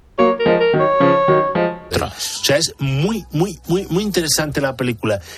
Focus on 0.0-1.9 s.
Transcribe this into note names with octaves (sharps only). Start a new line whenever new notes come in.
F#3 A#3 C#5
A#4
F3 G#3
A#4
D#3 F#3
C#5
C#3 F3
D#3 F#3
F3 G#3